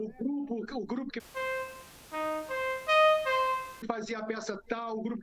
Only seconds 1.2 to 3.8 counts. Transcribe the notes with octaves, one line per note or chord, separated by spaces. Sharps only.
C5
D#4
C5
D#5
C5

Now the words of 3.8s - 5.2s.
fazia a peça tal, o grupo